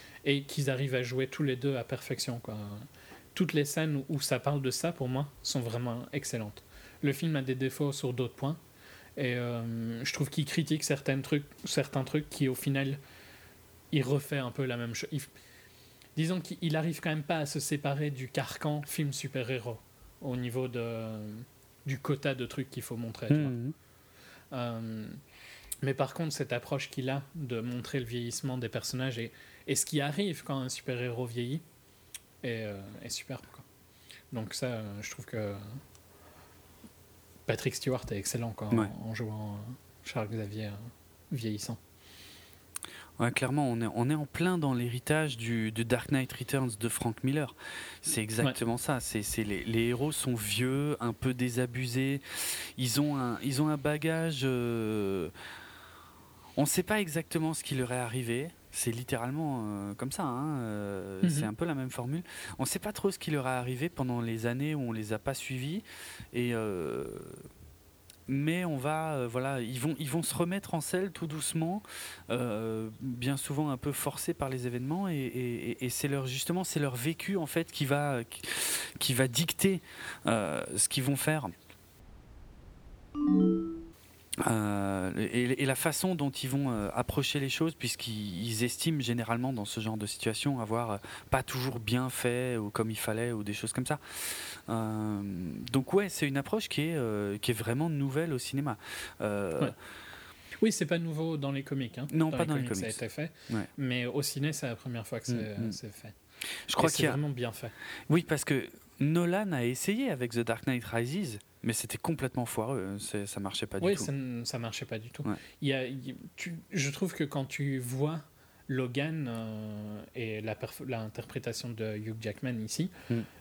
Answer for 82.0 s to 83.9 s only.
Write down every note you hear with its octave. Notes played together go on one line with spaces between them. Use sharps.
D4
C4
F#3
A4
E4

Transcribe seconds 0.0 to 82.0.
et qu'ils arrivent à jouer tous les deux à perfection. Quoi. Toutes les scènes où ça parle de ça, pour moi, sont vraiment excellentes. Le film a des défauts sur d'autres points et euh, je trouve qu'il critique certains trucs, certains trucs qui, au final, il refait un peu la même chose. Il- Disons qu'il arrive quand même pas à se séparer du carcan film super-héros au niveau de, du quota de trucs qu'il faut montrer. vois. Mhm. Euh, mais par contre, cette approche qu'il a de montrer le vieillissement des personnages et, et ce qui arrive quand un super-héros vieillit est, euh, est superbe. Quoi. Donc ça, euh, je trouve que Patrick Stewart est excellent quoi, en- Ouais. en, jouant euh, Charles Xavier vieillissant. Ouais, clairement, on est, on est en plein dans l'héritage du, de Dark Knight Returns de Frank Miller. C'est exactement ça. C'est les, les héros sont vieux, un peu désabusés. Ils ont un, ils ont un bagage. euh, on ne sait pas exactement ce qui leur est arrivé. C'est littéralement euh, comme ça. hein, euh, Mhm. C'est un peu la même formule. On ne sait pas trop ce qui leur est arrivé pendant les années où on les a pas suivis. Et euh, mais on va, euh, voilà, ils vont, ils vont se remettre en selle tout doucement, euh, bien souvent un peu forcés par les événements, et, et- et- et c'est leur justement, c'est leur vécu en fait qui va, qui, qui va dicter euh, ce qu'ils vont faire.